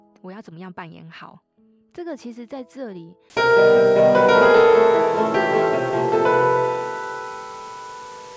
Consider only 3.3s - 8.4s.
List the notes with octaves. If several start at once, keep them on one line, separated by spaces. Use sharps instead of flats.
C3 A#4
D#3 G3 B3
C3
D#3 G3 B3
F#3 B4
A#4
A3
C4 G#4
F#3 A4
A3 C4
E3
A3 C#4 F4
E3 G4
A3 C#4 F4
C3
F3 A#3
C3 A4
B4